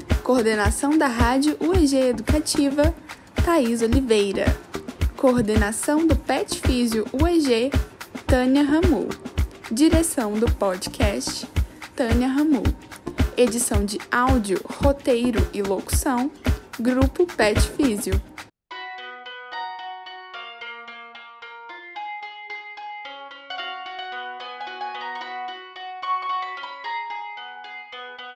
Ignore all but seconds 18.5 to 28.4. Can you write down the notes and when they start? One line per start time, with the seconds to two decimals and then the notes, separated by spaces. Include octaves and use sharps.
18.71 F#4 B5
18.98 B3
19.26 B3
19.52 F#4 A#5
19.79 F#4
20.06 F#4
20.34 A#3 F5
20.61 A#3
20.88 A#3
21.15 A#3
21.42 A#3
21.69 F4
21.96 G#4
22.23 G#4
22.50 G#4
22.77 G#4
23.05 C#4
23.31 C#4
23.50 F#5
23.58 F#4 F5
23.86 F#4
23.99 F#5
24.12 B3
24.40 B3 G#5
24.61 G#5
24.67 F#4
24.81 G#5
24.95 B3
25.01 A#5
25.15 C#6
25.21 F#4 B5
25.48 F#4
25.76 F#4
26.02 F#4 C#6
26.22 C#6
26.29 F#4
26.42 B5
26.57 C#4
26.63 B5
26.84 G#4 A#5
27.10 G#4
27.37 B3
27.64 G#4
27.92 B3
28.19 B3